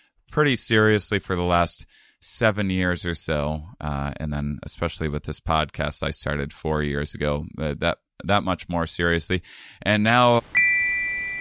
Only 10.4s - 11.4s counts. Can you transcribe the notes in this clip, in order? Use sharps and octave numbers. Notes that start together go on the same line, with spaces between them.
B6 D7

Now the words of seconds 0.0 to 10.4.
pretty seriously for the last seven years or so. Uh, and then, especially with this podcast, I started four years ago. Uh, that that much more seriously, and now